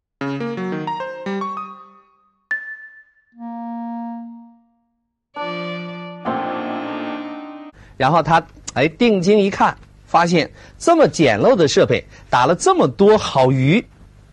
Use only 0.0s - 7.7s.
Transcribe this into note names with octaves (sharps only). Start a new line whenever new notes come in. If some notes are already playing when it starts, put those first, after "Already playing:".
C#3
A#3
F#3
D#3
A#5
C5
G3
C#6
D#6
A6
A#3
F3 D4 D5
A1 A#2 A3 C4 D4 D#4 F#5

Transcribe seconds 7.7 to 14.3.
然后他哎定睛一看。发现这么简陋的设备打了这么多好鱼，